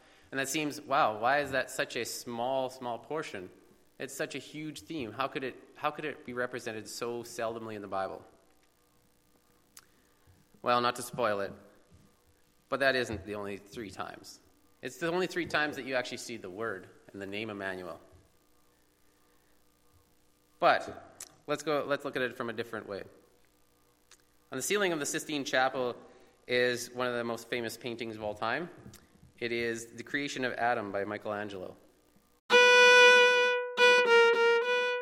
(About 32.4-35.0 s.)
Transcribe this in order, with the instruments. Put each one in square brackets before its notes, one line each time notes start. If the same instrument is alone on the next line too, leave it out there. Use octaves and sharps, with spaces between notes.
[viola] B4
B4
A#4
A#4
B4